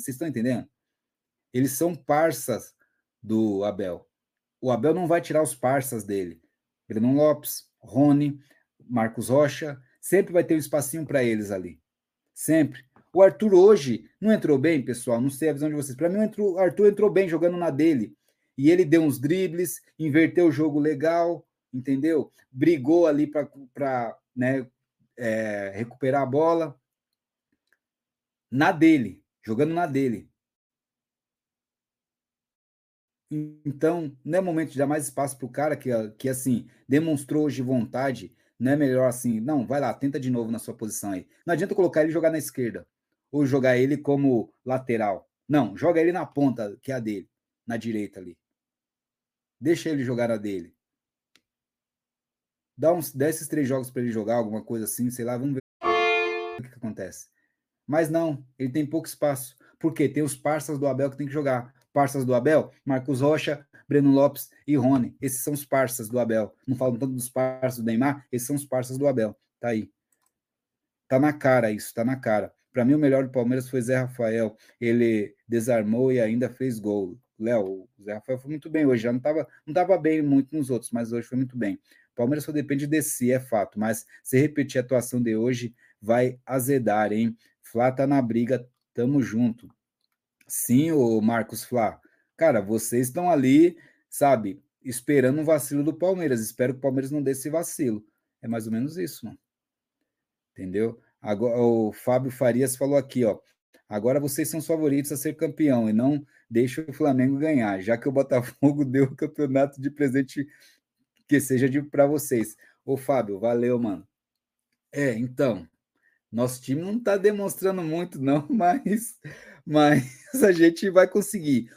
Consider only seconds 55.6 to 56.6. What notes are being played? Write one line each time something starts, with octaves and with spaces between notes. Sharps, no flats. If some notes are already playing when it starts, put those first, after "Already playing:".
F4 A4 C#6 D6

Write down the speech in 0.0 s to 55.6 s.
Vocês estão entendendo? Eles são parças do Abel. O Abel não vai tirar os parças dele. Breno Lopes, Rony, Marcos Rocha, sempre vai ter um espacinho para eles ali. Sempre. O Arthur hoje não entrou bem, pessoal. Não sei a visão de vocês. Para mim, o Arthur entrou bem jogando na dele e ele deu uns dribles, inverteu o jogo legal, entendeu? Brigou ali para né, é, recuperar a bola. Na dele, jogando na dele. Então, não é momento de dar mais espaço para o cara que, que, assim, demonstrou hoje vontade. Não é melhor assim, não, vai lá, tenta de novo na sua posição aí. Não adianta colocar ele jogar na esquerda ou jogar ele como lateral. Não, joga ele na ponta, que é a dele, na direita ali. Deixa ele jogar a dele. Dá uns desses três jogos para ele jogar, alguma coisa assim, sei lá, vamos ver